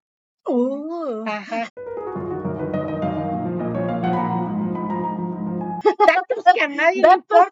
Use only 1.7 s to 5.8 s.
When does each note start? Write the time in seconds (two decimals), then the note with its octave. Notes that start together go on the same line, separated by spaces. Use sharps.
1.77 B4
1.86 A#4
1.97 G#4
2.07 F#4
2.16 F#2 F4
2.30 D#3 F#4
2.45 F#2 A#4
2.59 D#3 B4
2.74 F#2 D#5
2.88 D#3 D#5
3.02 F#2 F5
3.17 D#3
3.32 A#2
3.45 F3
3.59 A#2 D#5
3.74 F3 C#5
3.88 A#2 F5
4.03 F3 F#5
4.13 B5
4.17 A#2 A#5
4.32 F3
4.46 G#2
4.61 F3
4.75 G#2 B5
4.89 F3 A#5
5.04 G#2 A#5
5.18 F3
5.32 G#2
5.46 F3
5.61 G#5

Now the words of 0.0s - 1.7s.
Uh, Ajá.